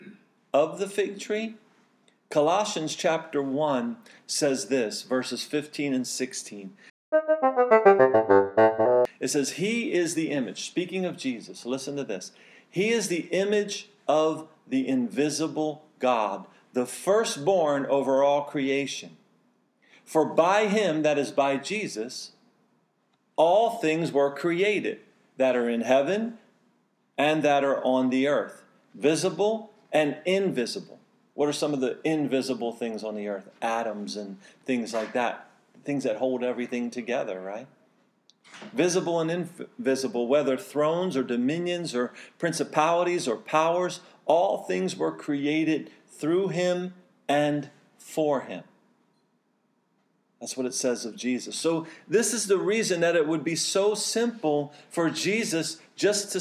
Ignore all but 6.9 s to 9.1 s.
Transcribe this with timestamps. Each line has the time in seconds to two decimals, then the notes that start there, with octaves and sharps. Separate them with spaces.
7.13 D#4
7.28 D#4
7.43 C4
7.57 B3
7.71 A3
7.85 G3
7.99 C3
8.14 A2
8.29 G2
8.57 A2
8.79 A2
8.86 B2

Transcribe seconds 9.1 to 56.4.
It says, He is the image, speaking of Jesus, listen to this. He is the image of the invisible God, the firstborn over all creation. For by him, that is by Jesus, all things were created that are in heaven and that are on the earth, visible and invisible. What are some of the invisible things on the earth? Atoms and things like that. Things that hold everything together, right? Visible and invisible, whether thrones or dominions or principalities or powers, all things were created through him and for him. That's what it says of Jesus. So, this is the reason that it would be so simple for Jesus just to